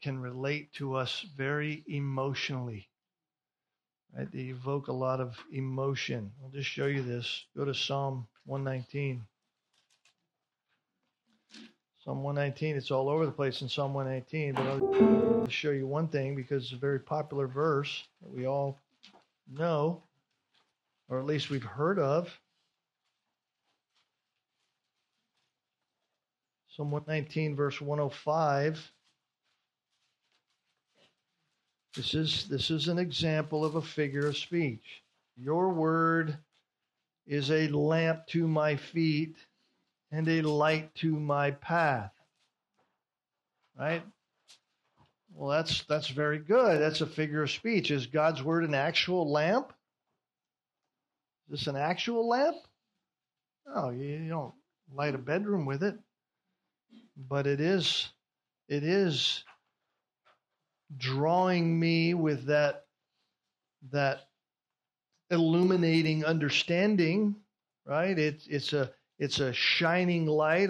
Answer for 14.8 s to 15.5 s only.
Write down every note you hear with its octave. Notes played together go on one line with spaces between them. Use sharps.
G4
A3
A#3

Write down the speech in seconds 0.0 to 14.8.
can relate to us very emotionally. Right? They evoke a lot of emotion. I'll just show you this. Go to Psalm 119. Psalm 119, it's all over the place in Psalm 119, but I'll